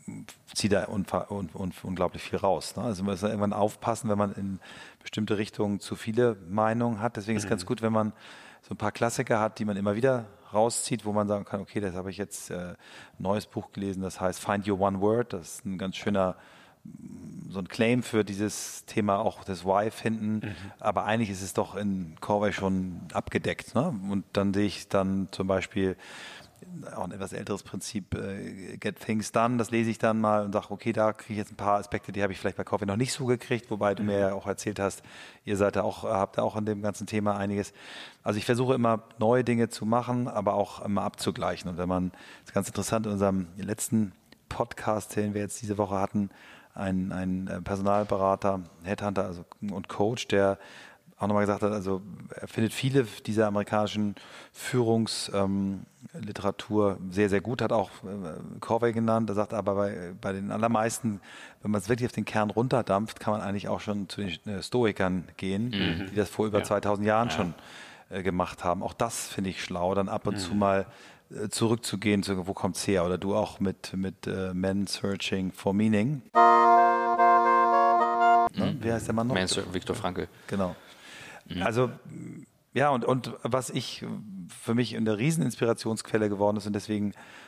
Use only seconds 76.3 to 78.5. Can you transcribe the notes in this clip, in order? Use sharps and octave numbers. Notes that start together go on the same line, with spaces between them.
A#3 F4 D#5
C5
A#3 F4 C5
C5
C#5
A#3 F4 D#5
F5